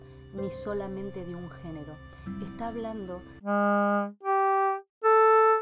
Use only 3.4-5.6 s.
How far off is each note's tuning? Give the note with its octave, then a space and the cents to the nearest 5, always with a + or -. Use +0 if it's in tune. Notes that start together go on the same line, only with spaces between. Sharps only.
G#3 -35
G4 -15
A4 +5